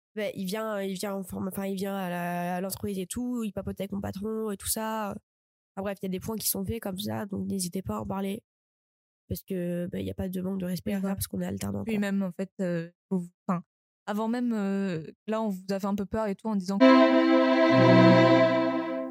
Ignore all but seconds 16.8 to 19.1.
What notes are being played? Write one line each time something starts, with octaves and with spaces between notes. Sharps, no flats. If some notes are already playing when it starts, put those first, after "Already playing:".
Already playing: C4 E4
C4 E4
B2 F#3